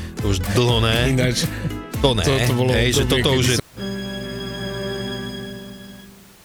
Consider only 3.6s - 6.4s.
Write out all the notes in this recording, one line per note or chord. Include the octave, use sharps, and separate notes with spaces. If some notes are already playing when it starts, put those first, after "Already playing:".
A#1 B2 G3 G#6